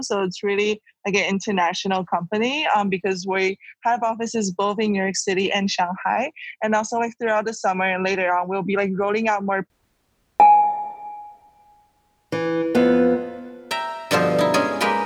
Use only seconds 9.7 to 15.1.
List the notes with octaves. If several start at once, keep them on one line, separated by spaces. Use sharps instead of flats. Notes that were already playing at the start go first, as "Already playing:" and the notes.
G#5
E3
F2 B3
E5 G5 A#5
G2 B2 D3 F3 C5
D#4 E4
G#3 C#4 G#4
G#3 A#3 G4 A#4 B4 G5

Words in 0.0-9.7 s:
So it's really like an international company um, because we have offices both in New York City and Shanghai. And also like throughout the summer and later on, we'll be like rolling out more